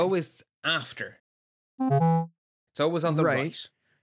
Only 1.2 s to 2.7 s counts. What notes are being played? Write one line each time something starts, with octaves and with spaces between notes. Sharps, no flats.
C4
C#3
E3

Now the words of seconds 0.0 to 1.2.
always after.